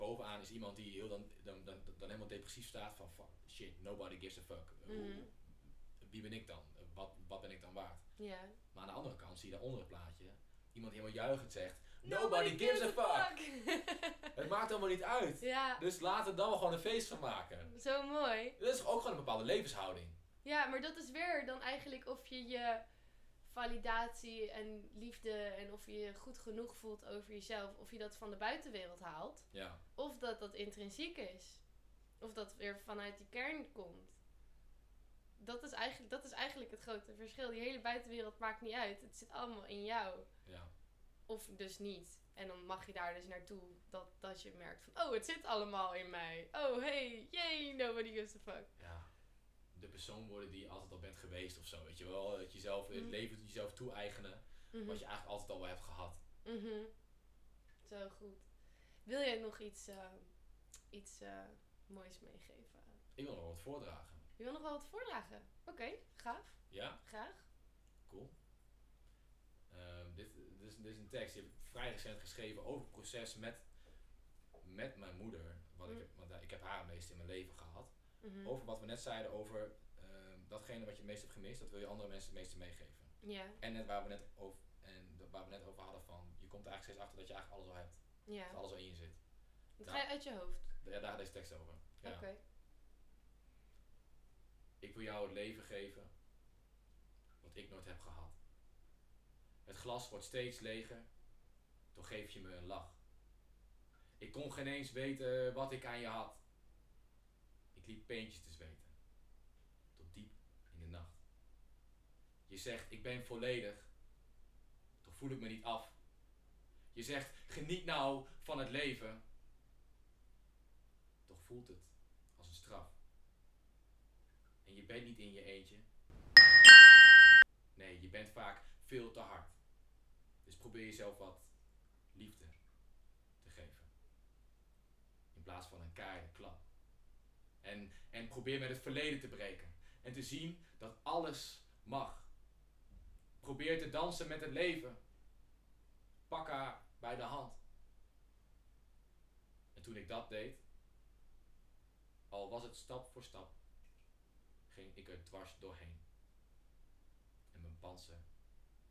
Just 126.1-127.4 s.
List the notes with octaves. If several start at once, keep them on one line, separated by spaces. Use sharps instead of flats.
A#6
G6 A#6 F7 G7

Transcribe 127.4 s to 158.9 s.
Nee, je bent vaak veel te hard. Dus probeer jezelf wat liefde te geven. In plaats van een keiharde klap. En, en probeer met het verleden te breken. En te zien dat alles mag. Probeer te dansen met het leven. Pak haar bij de hand. En toen ik dat deed, al was het stap voor stap, ging ik er dwars doorheen. En mijn panzer,